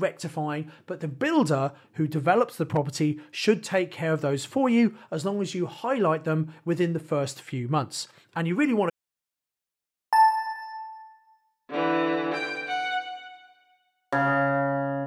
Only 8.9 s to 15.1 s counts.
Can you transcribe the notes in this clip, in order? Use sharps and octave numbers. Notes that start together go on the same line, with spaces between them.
A5
D3 E3
G5
F#5
C#3